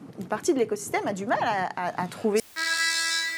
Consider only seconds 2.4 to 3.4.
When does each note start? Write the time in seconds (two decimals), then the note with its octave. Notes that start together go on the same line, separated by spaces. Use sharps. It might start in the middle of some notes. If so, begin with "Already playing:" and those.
2.56 E4